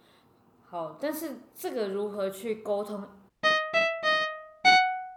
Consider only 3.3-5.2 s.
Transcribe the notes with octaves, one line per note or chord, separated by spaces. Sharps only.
D#5
E5
D#5
F#5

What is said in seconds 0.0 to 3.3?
好，但是这个如何去沟通？